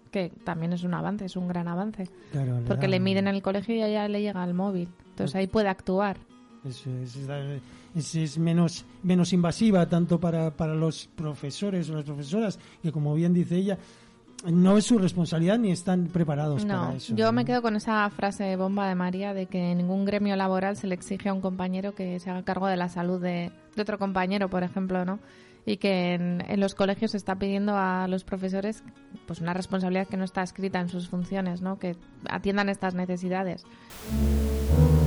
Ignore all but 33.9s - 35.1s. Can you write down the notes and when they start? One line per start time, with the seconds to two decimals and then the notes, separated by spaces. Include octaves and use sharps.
34.04 C#2 A3
34.69 D#2 D3 D#3 B3